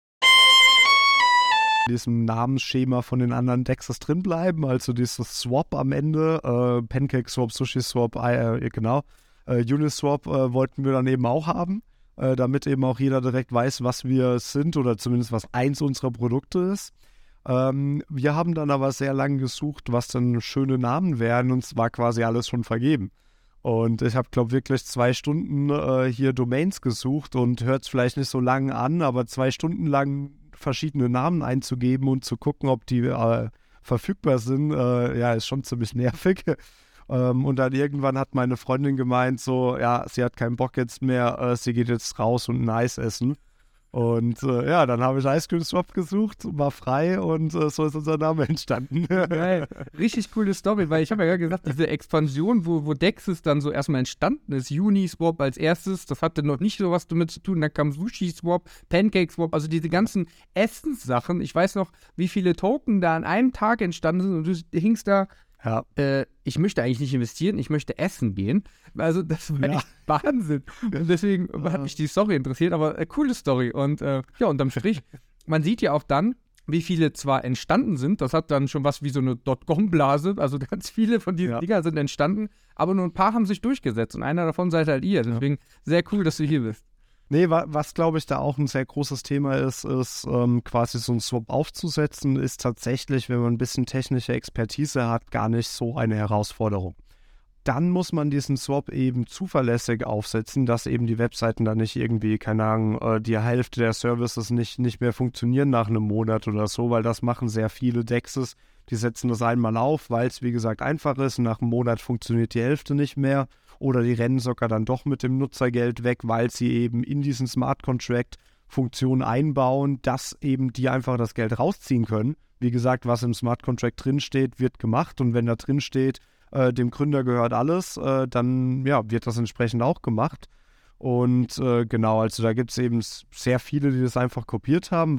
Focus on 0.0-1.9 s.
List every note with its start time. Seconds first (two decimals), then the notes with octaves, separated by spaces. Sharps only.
0.23 C6
0.87 C#6
1.20 B5
1.51 A5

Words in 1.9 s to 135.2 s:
diesem Namensschema von den anderen Dexes drin bleiben. Also dieses Swap am Ende, äh, Pancake Swap, Sushi Swap, äh, genau, äh, Uniswap äh, wollten wir dann eben auch haben, äh, damit eben auch jeder direkt weiß, was wir sind oder zumindest was eins unserer Produkte ist. Ähm, wir haben dann aber sehr lange gesucht, was dann schöne Namen wären und es war quasi alles schon vergeben. Und ich habe, glaube wirklich zwei Stunden äh, hier Domains gesucht und hört es vielleicht nicht so lang an, aber zwei Stunden lang verschiedene Namen einzugeben und zu gucken, ob die äh, verfügbar sind, äh, ja, ist schon ziemlich nervig. ähm, und dann irgendwann hat meine Freundin gemeint, so, ja, sie hat keinen Bock jetzt mehr, äh, sie geht jetzt raus und ein Eis essen. Und äh, ja, dann habe ich Ice Cream Swap gesucht, war frei und äh, so ist unser Name entstanden. Geil. Richtig coole Story, weil ich habe ja gesagt, diese Expansion, wo, wo Dexis dann so erstmal entstanden ist, Uniswap als erstes, das hatte noch nicht so was damit zu tun. Dann kam Sushi Swap, Pancake Swap, also diese ganzen Essenssachen. Ich weiß noch, wie viele Token da an einem Tag entstanden sind und du hingst da ja. Äh, ich möchte eigentlich nicht investieren, ich möchte essen gehen. Also das war ja. echt Wahnsinn. Und deswegen ja. hat mich die Story interessiert, aber äh, coole Story. Und äh, ja, unterm Strich, man sieht ja auch dann, wie viele zwar entstanden sind, das hat dann schon was wie so eine Dotcom-Blase, also ganz viele von diesen ja. Dingern sind entstanden, aber nur ein paar haben sich durchgesetzt und einer davon seid halt ihr. Deswegen sehr cool, dass du hier bist. Nee, wa was glaube ich da auch ein sehr großes Thema ist, ist ähm, quasi so ein Swap aufzusetzen, ist tatsächlich, wenn man ein bisschen technische Expertise hat, gar nicht so eine Herausforderung. Dann muss man diesen Swap eben zuverlässig aufsetzen, dass eben die Webseiten dann nicht irgendwie, keine Ahnung, äh, die Hälfte der Services nicht, nicht mehr funktionieren nach einem Monat oder so, weil das machen sehr viele Dexes. Die setzen das einmal auf, weil es wie gesagt einfach ist. Nach einem Monat funktioniert die Hälfte nicht mehr oder die rennen sogar dann doch mit dem Nutzergeld weg, weil sie eben in diesen Smart Contract Funktionen einbauen, dass eben die einfach das Geld rausziehen können. Wie gesagt, was im Smart Contract drinsteht, wird gemacht und wenn da drin steht, äh, dem Gründer gehört alles, äh, dann ja, wird das entsprechend auch gemacht. Und äh, genau, also da gibt es eben sehr viele, die das einfach kopiert haben.